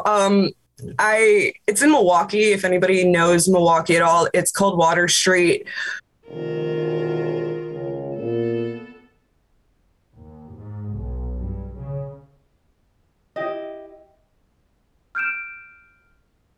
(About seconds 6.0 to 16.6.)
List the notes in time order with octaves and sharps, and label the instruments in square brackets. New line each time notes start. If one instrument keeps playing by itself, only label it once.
[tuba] F1 [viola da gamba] D#3 F4 A#4
[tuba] E1
C#2
[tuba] A#2 [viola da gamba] B3 A4
[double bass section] D#2
G#2
B1
G2
C#3
[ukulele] E4 G4 D#5
[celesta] F6 G6 D7 E7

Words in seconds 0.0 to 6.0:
Um, I it's in Milwaukee. If anybody knows Milwaukee at all, it's called Water Street.